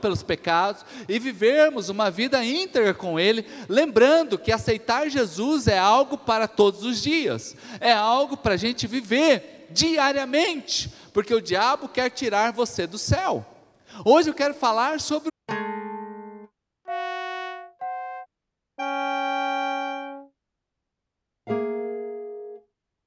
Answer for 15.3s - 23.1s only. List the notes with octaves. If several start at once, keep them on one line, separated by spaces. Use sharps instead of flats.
G#3 A3
F#4 F5
C5 F#5
C#4 G5
A#3 G#4 A#4 E5 F5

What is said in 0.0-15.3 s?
pelos pecados e vivermos uma vida íntegra com Ele, lembrando que aceitar Jesus é algo para todos os dias, é algo para a gente viver diariamente, porque o diabo quer tirar você do céu. Hoje eu quero falar sobre